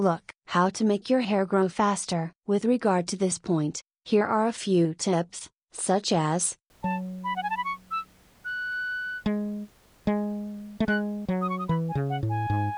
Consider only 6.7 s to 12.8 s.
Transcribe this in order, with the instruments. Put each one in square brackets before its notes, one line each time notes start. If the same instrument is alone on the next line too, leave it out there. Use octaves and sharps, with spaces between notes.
[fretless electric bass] F#3 [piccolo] A5
[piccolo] B5
F#5
G#5
A5
B5
C#6
E6
F#6
[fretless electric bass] G#3
G#3
A3
[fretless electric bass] G#3 [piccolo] F#6
[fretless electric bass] F#3
[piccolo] D#6
C#6
D#6
[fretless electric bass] E3 [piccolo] B5
[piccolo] G#5
[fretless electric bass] C#3
[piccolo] F#5
[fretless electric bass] A2
[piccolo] G#5
[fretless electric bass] G#2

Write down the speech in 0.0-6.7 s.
look. How to make your hair grow faster. With regard to this point, here are a few tips such as